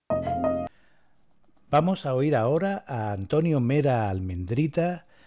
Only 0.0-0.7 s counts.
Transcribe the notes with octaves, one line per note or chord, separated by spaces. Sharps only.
F1 D#5
F5
C3
D#5